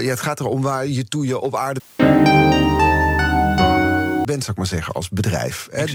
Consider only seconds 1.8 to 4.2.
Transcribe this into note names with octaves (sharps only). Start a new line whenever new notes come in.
D#2 D3 G3 C4 D#4
G5
A#5
A5
F#5
F#2 D#3 F#3 F#5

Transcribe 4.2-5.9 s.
bent, zou ik maar zeggen, als bedrijf. Exact.